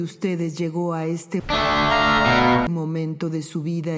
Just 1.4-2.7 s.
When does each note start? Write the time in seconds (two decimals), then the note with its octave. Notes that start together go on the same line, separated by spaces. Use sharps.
1.50 A3 D4
1.91 F5 A#5
2.26 B2